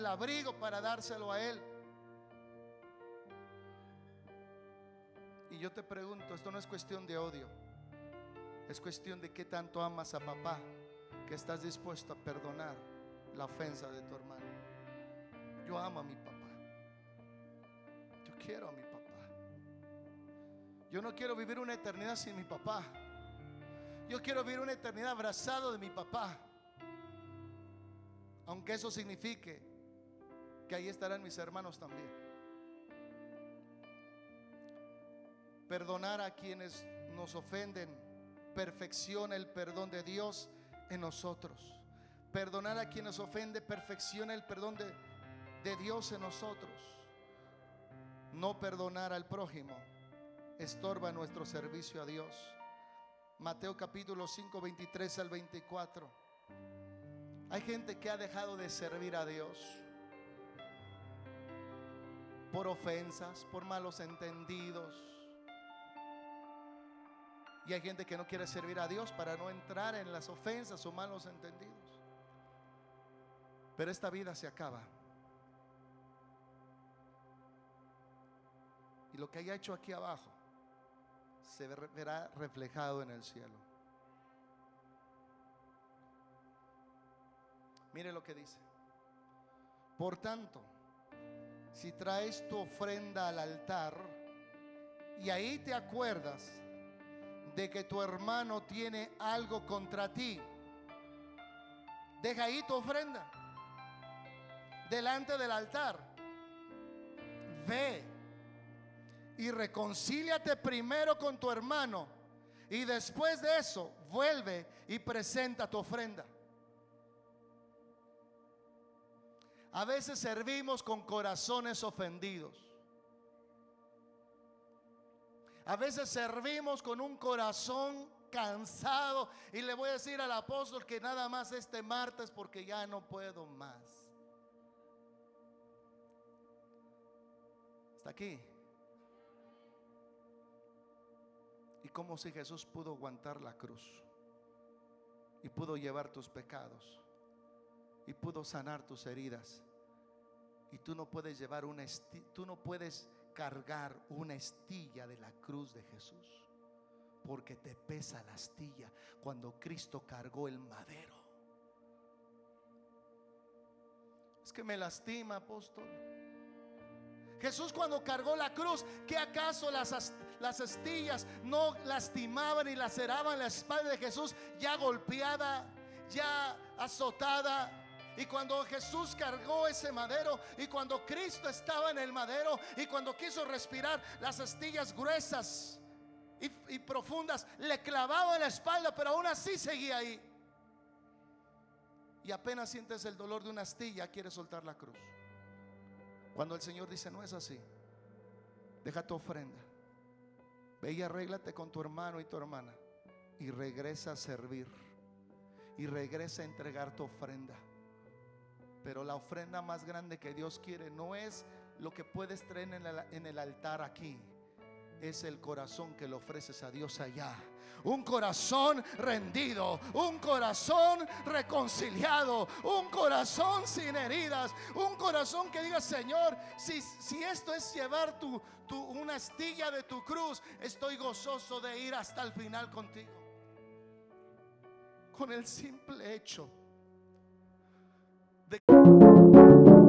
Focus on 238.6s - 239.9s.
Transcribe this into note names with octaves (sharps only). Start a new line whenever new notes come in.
C#4 F4 B4
F3
G#3 C#4 F4 A4
F3
G#3 C#4 F#4 A4
D3
F3 G#3 D4 F#4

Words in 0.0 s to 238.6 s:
el abrigo para dárselo a él. Y yo te pregunto, esto no es cuestión de odio, es cuestión de qué tanto amas a papá, que estás dispuesto a perdonar la ofensa de tu hermano. Yo amo a mi papá. Yo quiero a mi papá. Yo no quiero vivir una eternidad sin mi papá. Yo quiero vivir una eternidad abrazado de mi papá. Aunque eso signifique que ahí estarán mis hermanos también. Perdonar a quienes nos ofenden perfecciona el perdón de Dios en nosotros. Perdonar a quien nos ofende perfecciona el perdón de, Dios en nosotros. No perdonar al prójimo estorba nuestro servicio a Dios. Mateo capítulo 5, 23 al 24. Hay gente que ha dejado de servir a Dios por ofensas, por malos entendidos. Y hay gente que no quiere servir a Dios para no entrar en las ofensas o malos entendidos. Pero esta vida se acaba. Y lo que haya hecho aquí abajo se verá reflejado en el cielo. Mire lo que dice. Por tanto, si traes tu ofrenda al altar y ahí te acuerdas de que tu hermano tiene algo contra ti, deja ahí tu ofrenda delante del altar. Ve y reconcíliate primero con tu hermano y después de eso vuelve y presenta tu ofrenda. A veces servimos con corazones ofendidos. A veces servimos con un corazón cansado. Y le voy a decir al apóstol que nada más este martes porque ya no puedo más. Aquí. Y como si Jesús pudo aguantar la cruz y pudo llevar tus pecados y pudo sanar tus heridas. Y tú no puedes llevar una tú no puedes cargar una estilla de la cruz de Jesús, porque te pesa la astilla cuando Cristo cargó el madero. Es que me lastima, apóstol. Jesús cuando cargó la cruz, ¿qué acaso las, las astillas no lastimaban y laceraban la espalda de Jesús ya golpeada, ya azotada? Y cuando Jesús cargó ese madero y cuando Cristo estaba en el madero y cuando quiso respirar, las astillas gruesas y, profundas le clavaban la espalda, pero aún así seguía ahí. Y apenas sientes el dolor de una astilla, quiere soltar la cruz. Cuando el Señor dice, no es así, deja tu ofrenda. Ve y arréglate con tu hermano y tu hermana y regresa a servir y regresa a entregar tu ofrenda. Pero la ofrenda más grande que Dios quiere no es lo que puedes traer en el, altar aquí es el corazón que le ofreces a Dios allá. Un corazón rendido, un corazón reconciliado, un corazón sin heridas, un corazón que diga, Señor, si, si esto es llevar tu, tu, una astilla de tu cruz, estoy gozoso de ir hasta el final contigo. Con el simple hecho de